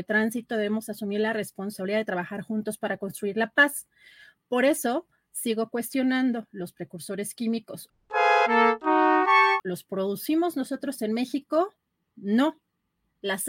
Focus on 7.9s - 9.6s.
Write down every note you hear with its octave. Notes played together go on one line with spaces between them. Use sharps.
G#4 A4 B4 C5 F5 G#5
A#3 A4
D#4 F#4
G4 A5 C#6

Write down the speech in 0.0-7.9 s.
tránsito debemos asumir la responsabilidad de trabajar juntos para construir la paz. Por eso sigo cuestionando los precursores químicos.